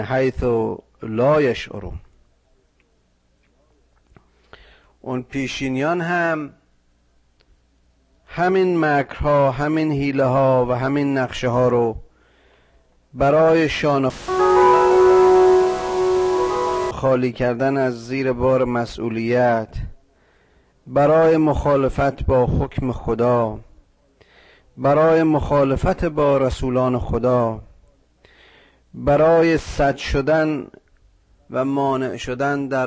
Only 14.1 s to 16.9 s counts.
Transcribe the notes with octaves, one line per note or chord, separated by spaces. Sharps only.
F#4
F#3 G#4
F#3 B4
F#3 E5
F#3 F#5
F#3 E5
E4
G#3
G#3
F#3 C#5
F#3
G#3
E4
B4
G#3 G#4
G#3 E5